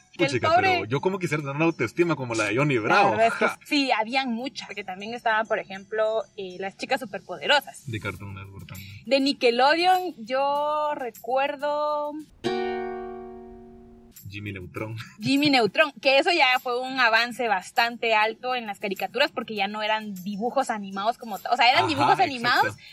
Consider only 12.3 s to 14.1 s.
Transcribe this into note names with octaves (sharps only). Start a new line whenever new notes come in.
A#3 F#4 G5 A#5